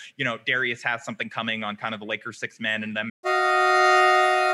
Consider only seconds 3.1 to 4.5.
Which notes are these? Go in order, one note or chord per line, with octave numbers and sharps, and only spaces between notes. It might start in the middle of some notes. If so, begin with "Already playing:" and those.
F#4 D#5 F5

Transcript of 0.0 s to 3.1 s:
You know, Darius has something coming on kind of the Lakers six men and them